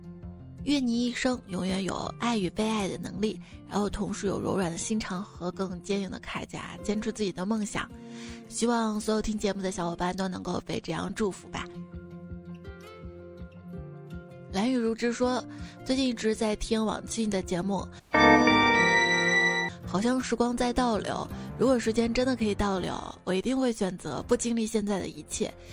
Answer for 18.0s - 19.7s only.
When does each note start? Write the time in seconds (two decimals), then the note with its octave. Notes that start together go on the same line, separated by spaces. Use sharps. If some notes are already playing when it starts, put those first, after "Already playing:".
18.14 C#2 A#3 B3 D#4 A4 D6
18.47 G#1 G4 A#4
18.77 F3 B6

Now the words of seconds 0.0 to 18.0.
愿你一生永远有爱与被爱的能力，然后同时有柔软的心肠和更坚硬的铠甲，坚持自己的梦想。希望所有听节目的小伙伴都能够被这样祝福吧。蓝雨如之说，最近一直在听往期的节目，